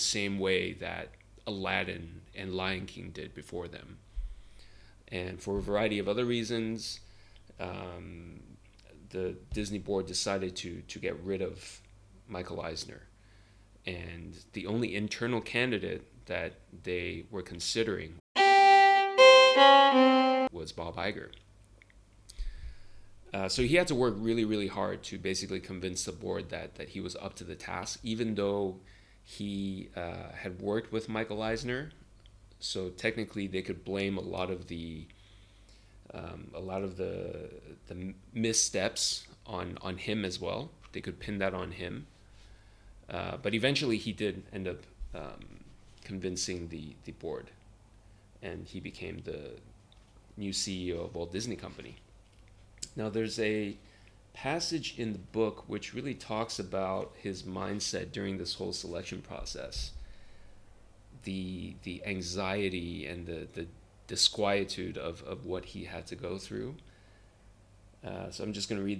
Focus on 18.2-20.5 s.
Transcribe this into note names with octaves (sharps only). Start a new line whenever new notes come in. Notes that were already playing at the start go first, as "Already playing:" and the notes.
G4
C5
C#4
C4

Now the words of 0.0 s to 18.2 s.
same way that Aladdin and Lion King did before them. And for a variety of other reasons, um, the Disney board decided to to get rid of Michael Eisner. And the only internal candidate that they were considering